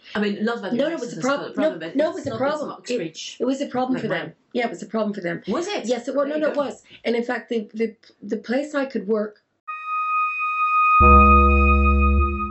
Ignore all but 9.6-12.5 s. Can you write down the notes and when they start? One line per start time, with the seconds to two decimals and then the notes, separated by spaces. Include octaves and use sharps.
9.69 D#6
11.01 C#2